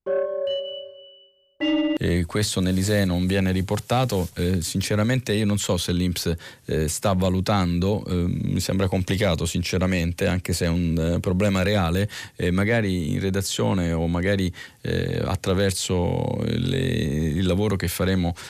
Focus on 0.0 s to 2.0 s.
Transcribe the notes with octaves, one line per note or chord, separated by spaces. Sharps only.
G4 C#5 D5
F#7
D4 D#4 D5 B6 F7